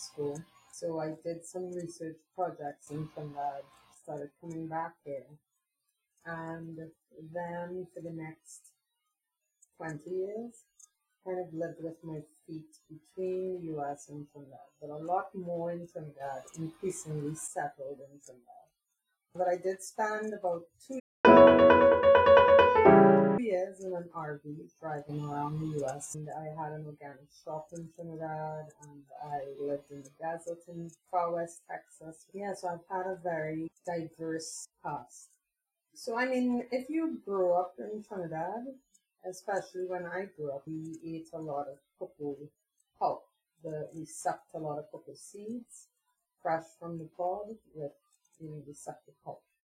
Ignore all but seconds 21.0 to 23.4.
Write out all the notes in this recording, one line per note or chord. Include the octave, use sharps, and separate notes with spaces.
C#3 F#3 B3 E4 B4
C#5
B4
C#5
B4
C#5
B4
C#5
B4
C#5
B4
C#5
B4
A4
C#3 E3 G3 C#4 E4 G4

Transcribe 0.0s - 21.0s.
school. So I did some research projects in Trinidad, started coming back here. And then for the next 20 years, kind of lived with my feet between the US and Trinidad, but a lot more in Trinidad, increasingly settled in Trinidad. But I did spend about two